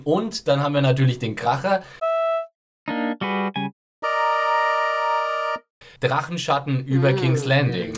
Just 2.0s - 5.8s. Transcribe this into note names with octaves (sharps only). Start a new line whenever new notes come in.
E5
A#3 D4 D#4
G3 F#4 G#4 B4
C#3 G3 G#5
A#4 D5 D#5 A#5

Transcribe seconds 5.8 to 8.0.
Drachenschatten über King's Landing.